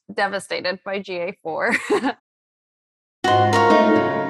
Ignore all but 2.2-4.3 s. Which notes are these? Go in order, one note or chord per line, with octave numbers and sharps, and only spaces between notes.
G#2 F4 F#4 C6
A#4 C#5 F5
A3 D#4 F4
C#3 F#3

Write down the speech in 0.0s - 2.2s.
devastated by GA4.